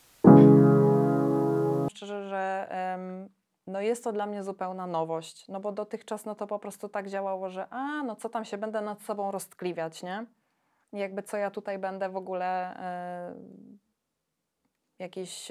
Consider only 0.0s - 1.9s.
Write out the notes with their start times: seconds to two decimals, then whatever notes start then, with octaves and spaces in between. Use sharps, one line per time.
0.24 C#3 E3 G#3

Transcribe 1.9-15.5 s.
szczerze, że em, no jest to dla mnie zupełna nowość. No bo dotychczas no to po prostu tak działało, że a, no co tam się będę nad sobą roztkliwiać, nie? jakby co ja tutaj będę w ogóle e, jakieś